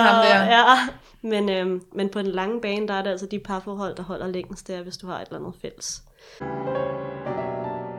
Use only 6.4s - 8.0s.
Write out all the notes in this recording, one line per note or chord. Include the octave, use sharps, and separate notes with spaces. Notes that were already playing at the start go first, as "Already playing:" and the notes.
Already playing: D2 C#3 E3 G3
C5
C#5
B2 F#3 A#3 D4 G4 D5
E5
A5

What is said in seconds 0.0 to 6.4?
ham og- der. Ja, men, øhm, men på den lange bane, der er det altså de parforhold, der holder længst, det er, hvis du har et eller andet fælles